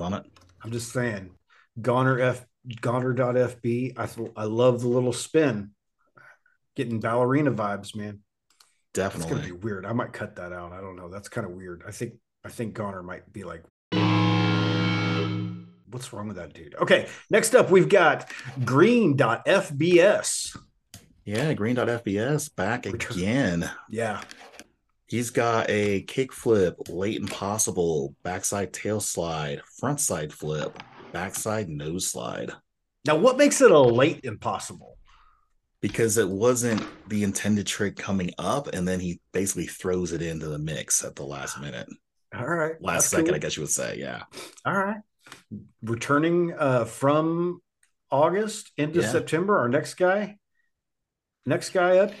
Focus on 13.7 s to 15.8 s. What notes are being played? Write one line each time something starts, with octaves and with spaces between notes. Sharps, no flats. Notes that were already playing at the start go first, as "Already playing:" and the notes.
A2 F3 D#4 G#4 B4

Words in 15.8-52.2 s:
what's wrong with that dude? Okay, next up we've got green.fbs. Yeah, Green.fbs back again. Yeah. He's got a kickflip, late impossible, backside tail slide, front side flip, backside nose slide. Now what makes it a late impossible? Because it wasn't the intended trick coming up, and then he basically throws it into the mix at the last minute. All right. Last that's second, cool. I guess you would say. Yeah. All right. Returning uh, from August into Yeah. September, our next guy, next guy up,